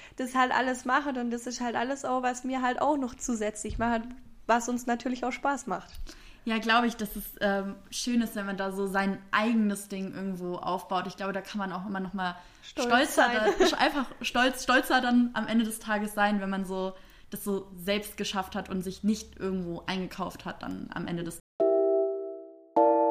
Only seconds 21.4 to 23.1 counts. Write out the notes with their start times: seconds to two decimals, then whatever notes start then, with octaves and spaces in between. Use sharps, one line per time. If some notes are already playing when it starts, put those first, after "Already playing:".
21.60 E4 G4 A#4 E5
22.76 E4 A#4 D5 F5 A5